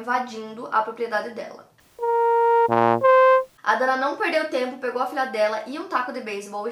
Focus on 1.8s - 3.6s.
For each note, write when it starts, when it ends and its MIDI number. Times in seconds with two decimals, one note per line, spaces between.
2.01 2.67 70
2.69 2.95 46
3.02 3.38 72